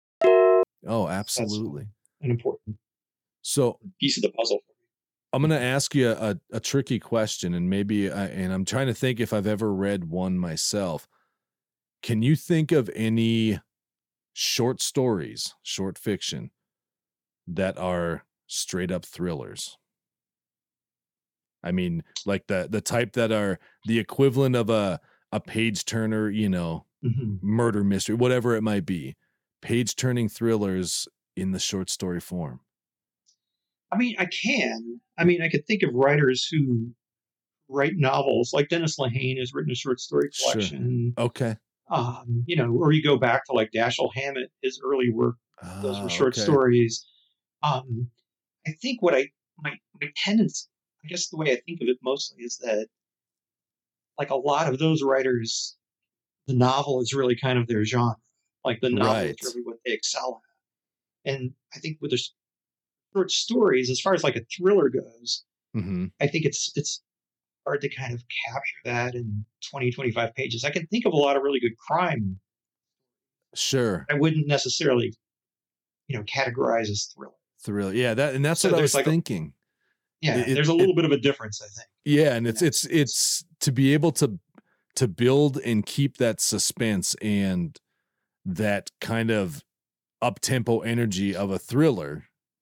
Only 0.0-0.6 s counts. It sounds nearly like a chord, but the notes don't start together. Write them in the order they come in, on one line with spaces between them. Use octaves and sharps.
E5 F#4 A#4